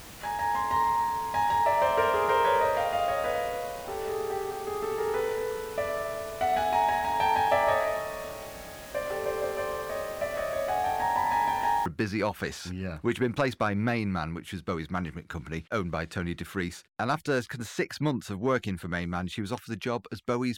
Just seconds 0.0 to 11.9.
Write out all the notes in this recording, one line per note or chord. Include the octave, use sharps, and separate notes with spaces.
G#5 A#5
G#5 A#5
A#5 C6
A#5 C6
G#5 A#5
G#5 A#5
D5 E5
C5 D5
A#4 C5
G#4
A#4 C5
B4 C#5
C#5 D#5
F5 G5
D#5 F5
C#5 D#5
B4 C#5
G4 A4
G#4
G4
G4
G#4
G4 A4
G#4 A#4
A4 B4
D5 E5
E5 F#5
F#5 G#5
G#5 A#5
G#5 A#5
G#5 A#5
G5 A5
G#5 A#5
D5 E5
C#5 D#5
C5 D5
G4 A4
C5 D5
C5 D5
C5 D5
C#5 D#5
D5 E5
C#5 D#5
C#5 D#5
F#5 G#5
G5 A5
G#5 A#5
A5 B5
G#5 A#5
G5 A5
G#5 A#5